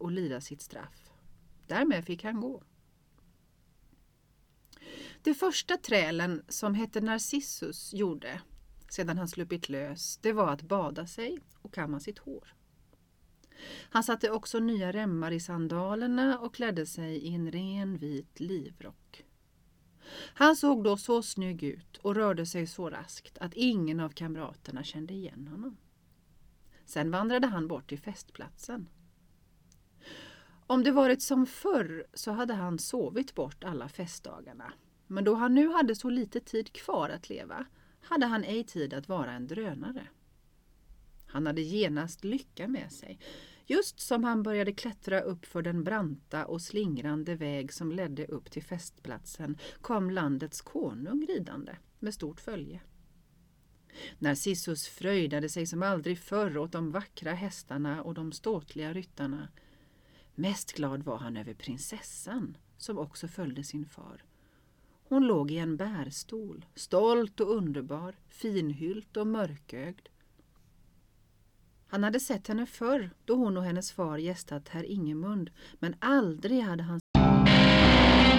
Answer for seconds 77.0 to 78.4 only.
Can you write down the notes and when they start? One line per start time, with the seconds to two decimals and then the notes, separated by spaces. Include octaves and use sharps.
77.15 C2 D3
77.46 C4 D#4
77.81 B1 E2 G2
78.20 C4